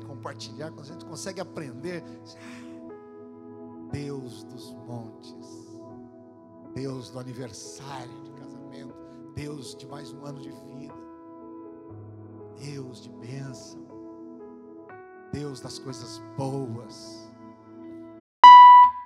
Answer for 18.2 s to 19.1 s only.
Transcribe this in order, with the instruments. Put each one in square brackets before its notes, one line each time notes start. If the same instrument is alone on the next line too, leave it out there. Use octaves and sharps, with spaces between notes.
[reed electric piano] B5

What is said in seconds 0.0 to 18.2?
compartilhar, quando a gente consegue aprender, ah, Deus dos montes, Deus do aniversário de casamento, Deus de mais um ano de vida, Deus de bênção, Deus das coisas boas,